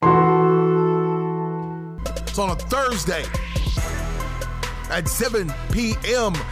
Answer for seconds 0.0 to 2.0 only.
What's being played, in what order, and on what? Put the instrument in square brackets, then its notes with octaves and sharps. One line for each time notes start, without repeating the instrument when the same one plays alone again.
[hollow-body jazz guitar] E3 [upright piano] F#4 C6 [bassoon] A4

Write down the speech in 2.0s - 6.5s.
It's on a Thursday at 7 p.m.